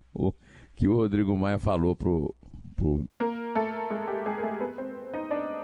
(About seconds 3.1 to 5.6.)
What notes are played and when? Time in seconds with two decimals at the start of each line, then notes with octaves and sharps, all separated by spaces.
3.20 A#3 A#4
3.55 A3 A4
3.90 G#3 G#4
4.07 G4
4.26 G#3 G#4
4.38 A#4
4.42 A3 A4
4.60 B3 B4
4.78 C4 C5
5.14 D#4 D#5
5.31 D4 D5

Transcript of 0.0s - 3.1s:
o, que o Rodrigo Maia falou pro, pro